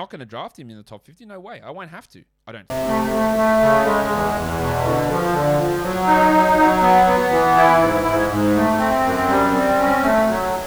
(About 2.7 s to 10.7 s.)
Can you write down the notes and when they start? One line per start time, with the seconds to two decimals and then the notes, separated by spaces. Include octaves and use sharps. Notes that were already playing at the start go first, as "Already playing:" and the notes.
Already playing: C3
2.87 A3
3.11 A3
3.36 A3
3.60 C#3
3.84 G#3
4.09 E2
4.34 E2
4.59 B2
4.83 D3
5.08 F3
5.33 D3
5.58 F3
5.83 F#3
6.07 D#4
6.32 F#3
6.57 F#3
6.82 B3
7.06 B3
7.31 E3
7.56 E4
7.80 G#2
8.05 G#2
8.30 G#2
8.55 A3
8.78 C4
9.03 F#2
9.28 G3
9.53 C4
9.78 C#4
10.03 A3
10.27 F#3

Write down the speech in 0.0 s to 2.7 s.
not going to draft him in the top 50. No way. I won't have to, I don't